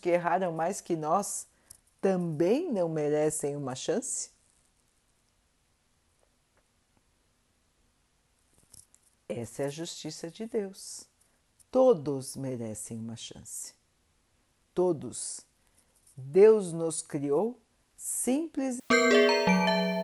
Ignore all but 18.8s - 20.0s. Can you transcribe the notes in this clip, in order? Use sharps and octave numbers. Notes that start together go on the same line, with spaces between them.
B3 A#4 B4 G6 C7
G#4 D5 E5
A#5
F#3 D7
E5 A5